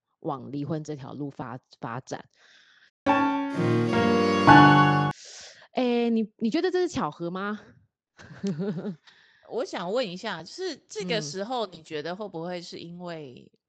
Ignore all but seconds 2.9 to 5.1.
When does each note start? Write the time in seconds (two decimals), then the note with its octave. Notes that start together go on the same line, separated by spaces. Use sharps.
3.06 C#4 G5 A5
3.52 A#2 D#3 F3
3.93 G2 F3 A#3 C#5
4.47 D3 G#5 A5 C#6 F#6